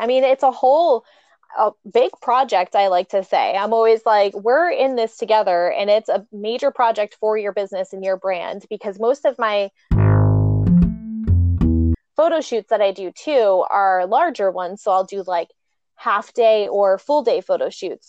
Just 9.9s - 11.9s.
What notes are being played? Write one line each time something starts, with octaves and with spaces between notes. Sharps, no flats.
G#1
F3
A3
F2
E2